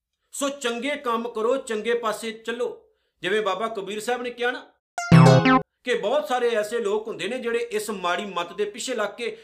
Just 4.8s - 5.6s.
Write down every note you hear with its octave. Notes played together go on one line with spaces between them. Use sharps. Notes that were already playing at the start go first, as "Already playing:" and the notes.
F5
C3 E3 C#6 E7
G#4 C5 F#5
C4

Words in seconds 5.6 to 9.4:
ਕਿ ਬਹੁਤ ਸਾਰੇ ਐਸੇ ਲੋਕ ਹੁੰਦੇ ਨੇ ਜਿਹੜੇ ਇਸ ਮਾੜੀ ਮਤ ਦੇ ਪਿੱਛੇ ਲੱਗ ਕੇ